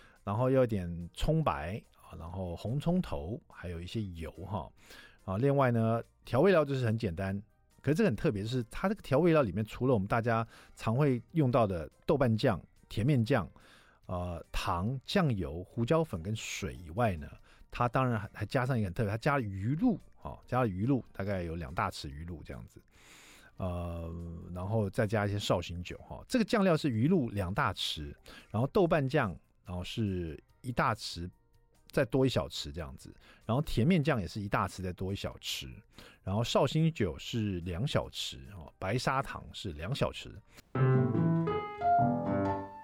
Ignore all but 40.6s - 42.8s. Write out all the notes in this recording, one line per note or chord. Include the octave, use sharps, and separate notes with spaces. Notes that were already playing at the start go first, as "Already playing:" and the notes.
C3
A2
E3
G#4
F5
E1
G2
A5